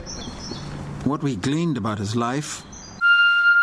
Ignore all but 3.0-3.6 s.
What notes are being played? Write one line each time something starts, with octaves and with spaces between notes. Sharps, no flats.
F6